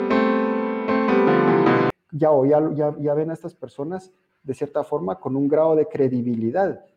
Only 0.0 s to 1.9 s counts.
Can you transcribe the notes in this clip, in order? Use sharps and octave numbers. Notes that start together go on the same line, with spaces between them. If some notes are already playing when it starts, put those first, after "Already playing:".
Already playing: G3 A3 B3 C4
A3 C4
A3 C4
G3 B3
D3 F3
C3 E3
B2 D3